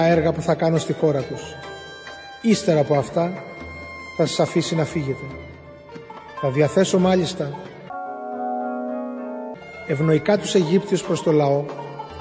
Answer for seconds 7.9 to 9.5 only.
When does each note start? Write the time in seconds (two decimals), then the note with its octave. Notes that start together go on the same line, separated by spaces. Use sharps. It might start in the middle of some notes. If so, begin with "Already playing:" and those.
Already playing: C#4 E4 F#4
8.03 C#3 G#3 B3
8.32 C#3 G#3 B3
8.59 G#3 C#4 G#4 D#5
8.87 G#3 C#4 G#4 D#5
9.16 A3 D#4 A4 D#5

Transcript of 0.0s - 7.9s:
έργα που θα κάνω στη χώρα τους. Ύστερα από αυτά θα σας αφήσει να φύγετε. Θα διαθέσω μάλιστα